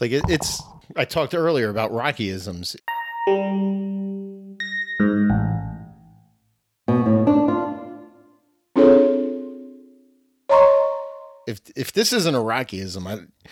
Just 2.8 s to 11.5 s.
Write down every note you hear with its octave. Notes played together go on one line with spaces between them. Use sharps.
A#5
G3
A#6
G#2
A1
B2
A2
D4
F4
C4 D4 F4 G#4 A4 C#5
C#5 D#5 A#5 C6 C#6